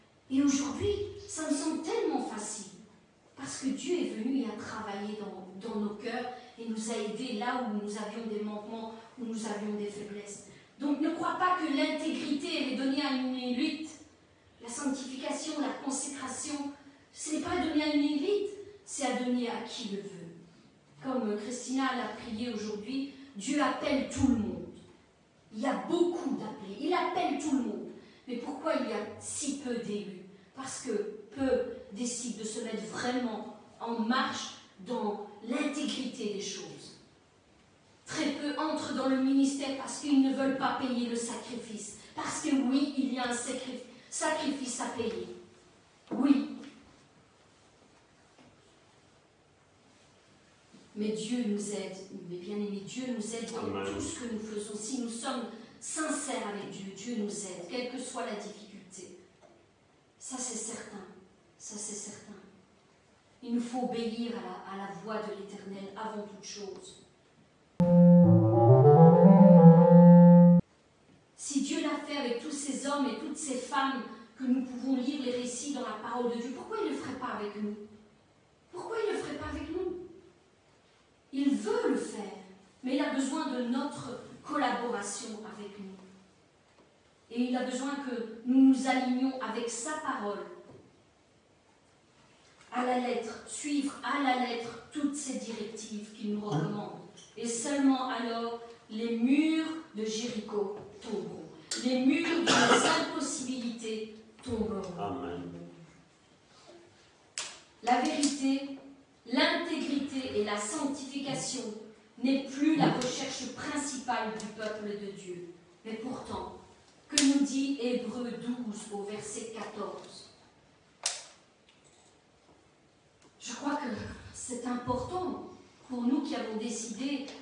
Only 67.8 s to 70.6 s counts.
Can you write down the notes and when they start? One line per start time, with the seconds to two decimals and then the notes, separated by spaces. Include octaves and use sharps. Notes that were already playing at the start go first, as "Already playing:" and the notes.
Already playing: F3
68.25 A2
68.39 A2
68.53 A#2
68.68 C3
68.82 D3
68.96 E3
69.10 F3
69.25 G3
69.39 F3
69.58 E3
69.78 F3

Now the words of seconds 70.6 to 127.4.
Si Dieu l'a fait avec tous ces hommes et toutes ces femmes que nous pouvons lire les récits dans la parole de Dieu, pourquoi il ne le ferait pas avec nous? Pourquoi il ne le ferait pas avec nous? Il veut le faire, mais il a besoin de notre collaboration avec nous. Et il a besoin que nous nous alignions avec sa parole à la lettre, suivre à la lettre toutes ces directives qu'il nous recommande. Et seulement alors les murs de Jéricho tomberont. Les murs des impossibilités tomberont. Amen. La vérité, l'intégrité et la sanctification n'est plus la recherche principale du peuple de Dieu. Mais pourtant, que nous dit Hébreu 12 au verset 14 Je crois que c'est important pour nous qui avons décidé